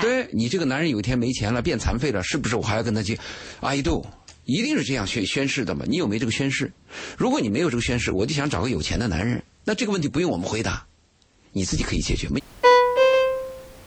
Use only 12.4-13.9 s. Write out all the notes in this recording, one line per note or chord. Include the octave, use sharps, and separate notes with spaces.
B4
C5